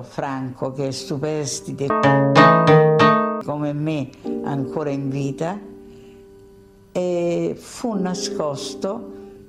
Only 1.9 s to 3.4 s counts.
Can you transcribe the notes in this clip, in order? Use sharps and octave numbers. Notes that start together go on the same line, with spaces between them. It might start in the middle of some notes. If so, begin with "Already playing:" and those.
Already playing: A3 D#4
C#3
E3 A3 D#4
D#3
A3 D#4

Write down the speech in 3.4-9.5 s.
come me, ancora in vita, fu nascosto